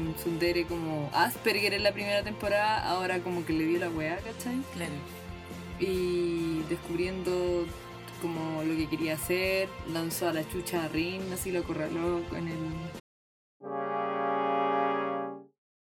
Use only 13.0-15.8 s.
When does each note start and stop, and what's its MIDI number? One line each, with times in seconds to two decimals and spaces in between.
13.64 15.44 49
13.64 15.44 55
13.64 15.44 58
13.64 15.44 61
13.64 15.44 67
13.64 15.44 68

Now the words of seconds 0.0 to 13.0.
un tsundere, como Asperger en la primera temporada, ahora como que le dio la weá, ¿cachai? Claro. y descubriendo como lo que quería hacer, lanzó a la chucha a Rin, así lo acorraló en el,